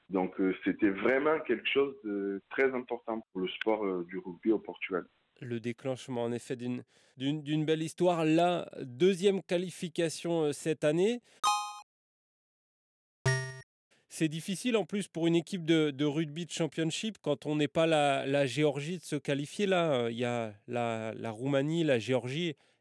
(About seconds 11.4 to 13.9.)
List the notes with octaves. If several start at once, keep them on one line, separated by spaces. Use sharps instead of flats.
G#5 C6 D#6
C3 A#6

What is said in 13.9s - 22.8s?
c'est difficile en plus pour une équipe de, rugby de championship quand on n'est pas la, Géorgie de se qualifier. Là, il y a la, Roumanie, la Géorgie